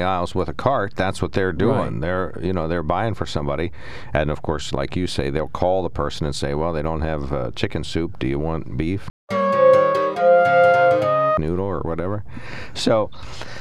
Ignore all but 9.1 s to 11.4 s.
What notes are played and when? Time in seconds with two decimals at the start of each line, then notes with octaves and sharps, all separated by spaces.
9.30 G3 A#3 C#5
9.52 C#3 F3
9.73 D#3 G3
9.95 D#3 G3
10.16 F3 G#3 F5
10.45 C#3 F3
10.64 C#3
10.74 C3 D#3
10.91 D#3
11.02 C#3 D#5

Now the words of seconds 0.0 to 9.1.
aisles with a cart. That's what they're doing. Right. They're you know they're buying for somebody, and of course, like you say, they'll call the person and say, well, they don't have uh, chicken soup. Do you want beef